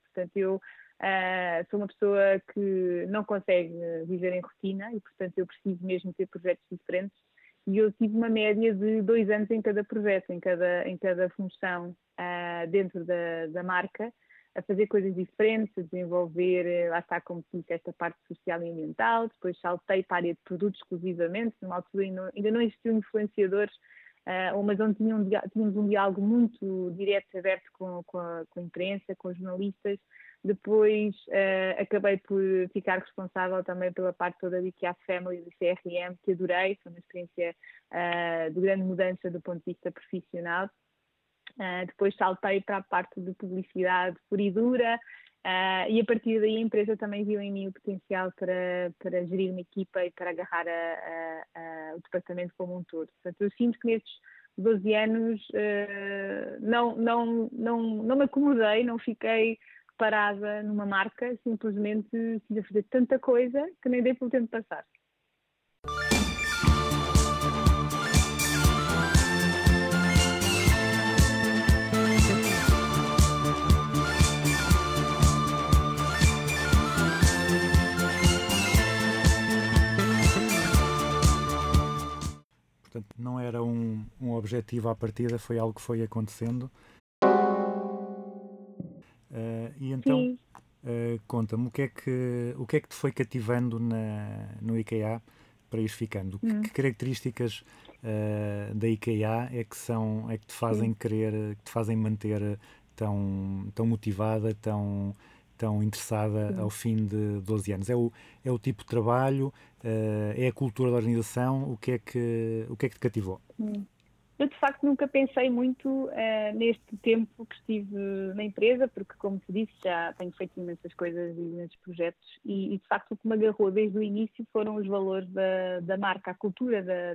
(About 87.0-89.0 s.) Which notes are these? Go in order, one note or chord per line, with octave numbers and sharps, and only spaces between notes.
G3 G#3 C4 F#4